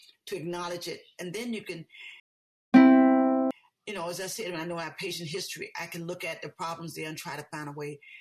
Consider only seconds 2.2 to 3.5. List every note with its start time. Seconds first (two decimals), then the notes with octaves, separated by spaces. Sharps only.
2.74 C4 E4